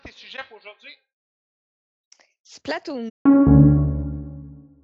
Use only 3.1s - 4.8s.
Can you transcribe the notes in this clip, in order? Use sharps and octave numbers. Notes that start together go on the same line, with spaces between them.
C#4
D2